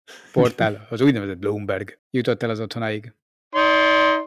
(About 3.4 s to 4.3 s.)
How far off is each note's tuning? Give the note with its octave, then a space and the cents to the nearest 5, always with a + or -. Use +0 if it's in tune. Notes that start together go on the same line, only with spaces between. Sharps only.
D#4 +30 D5 -30 C6 +0